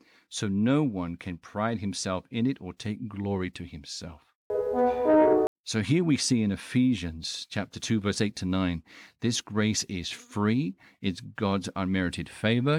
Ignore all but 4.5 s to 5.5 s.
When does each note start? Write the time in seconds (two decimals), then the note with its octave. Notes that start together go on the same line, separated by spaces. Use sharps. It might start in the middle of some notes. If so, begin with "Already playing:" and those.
Already playing: G#4 B4 D#5
4.74 B3
5.05 D#4 G#4
5.20 F#4 A4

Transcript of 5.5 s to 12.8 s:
So here we see in Ephesians chapter 2 verse 8 to 9, this grace is free. It's God's unmerited favor.